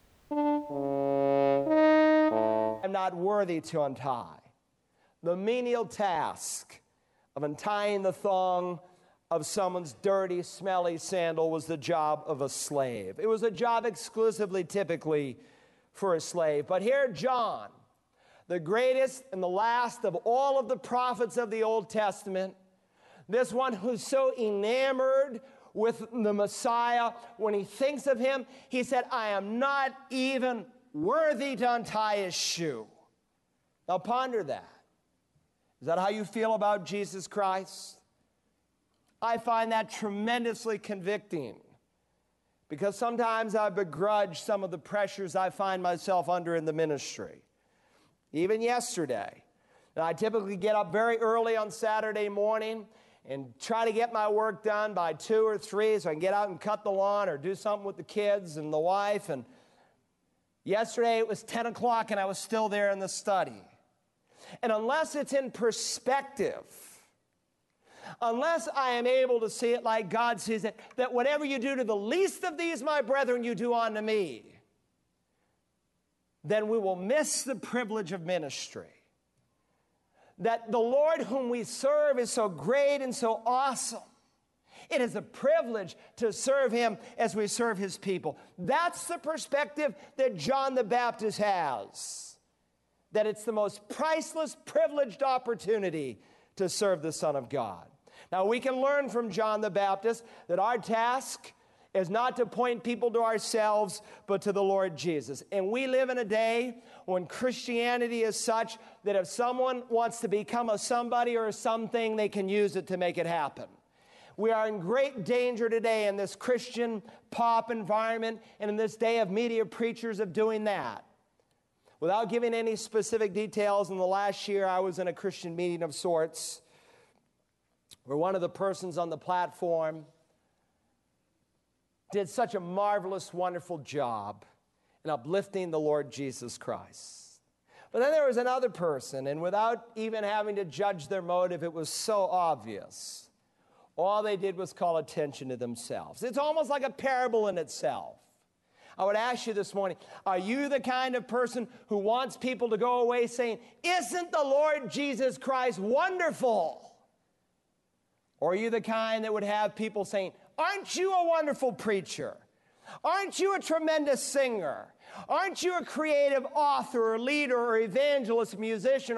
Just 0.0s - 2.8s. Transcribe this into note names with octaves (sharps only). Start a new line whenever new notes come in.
D4
C#3
D#4
A2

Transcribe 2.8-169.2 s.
am not worthy to untie. The menial task of untying the thong of someone's dirty, smelly sandal was the job of a slave. It was a job exclusively, typically, for a slave. But here, John, the greatest and the last of all of the prophets of the Old Testament, this one who's so enamored with the Messiah, when he thinks of him, he said, I am not even worthy to untie his shoe. Now ponder that. Is that how you feel about Jesus Christ? I find that tremendously convicting because sometimes I begrudge some of the pressures I find myself under in the ministry. Even yesterday, I typically get up very early on Saturday morning and try to get my work done by two or three so I can get out and cut the lawn or do something with the kids and the wife. And yesterday it was 10 o'clock and I was still there in the study. And unless it's in perspective, unless I am able to see it like God sees it, that whatever you do to the least of these, my brethren, you do unto me, then we will miss the privilege of ministry. That the Lord whom we serve is so great and so awesome. It is a privilege to serve him as we serve his people. That's the perspective that John the Baptist has. That it's the most priceless, privileged opportunity to serve the Son of God. Now, we can learn from John the Baptist that our task is not to point people to ourselves, but to the Lord Jesus. And we live in a day when Christianity is such that if someone wants to become a somebody or a something, they can use it to make it happen. We are in great danger today in this Christian pop environment and in this day of media preachers of doing that. Without giving any specific details, in the last year I was in a Christian meeting of sorts where one of the persons on the platform did such a marvelous, wonderful job in uplifting the Lord Jesus Christ. But then there was another person, and without even having to judge their motive, it was so obvious. All they did was call attention to themselves. It's almost like a parable in itself. I would ask you this morning are you the kind of person who wants people to go away saying, Isn't the Lord Jesus Christ wonderful? Or are you the kind that would have people saying, Aren't you a wonderful preacher? Aren't you a tremendous singer? Aren't you a creative author or leader or evangelist, musician,